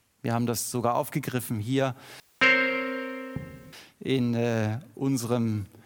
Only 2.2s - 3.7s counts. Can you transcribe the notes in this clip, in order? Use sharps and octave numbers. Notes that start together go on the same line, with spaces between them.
C4 A#4 C5 C#5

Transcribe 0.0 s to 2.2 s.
Wir haben das sogar aufgegriffen hier